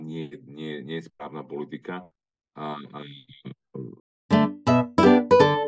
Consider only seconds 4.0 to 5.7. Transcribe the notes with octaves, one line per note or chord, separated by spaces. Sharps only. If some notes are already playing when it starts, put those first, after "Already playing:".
D3 A3
B2 E5
E4
B3 D4 G4
B4
D3 A4